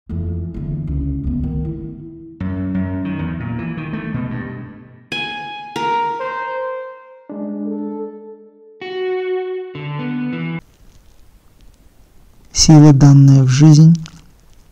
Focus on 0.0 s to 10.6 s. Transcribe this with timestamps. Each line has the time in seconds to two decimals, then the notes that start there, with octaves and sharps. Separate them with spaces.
0.09 F2 E3
0.54 E2 D3
0.87 C#2
1.24 D2 B3
1.44 D#3
1.65 E4
2.40 F#2
2.74 F#2
3.05 D#3
3.19 E2
3.40 A#2
3.58 E3
3.77 D#3
3.93 A3
4.14 B2
4.31 G2
5.12 G#5
5.76 A#4
6.20 C5
7.30 G#3 D4
7.66 A4
8.81 F#4
9.75 D3
9.99 B3
10.33 E3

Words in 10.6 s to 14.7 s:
Сила, данная в жизнь,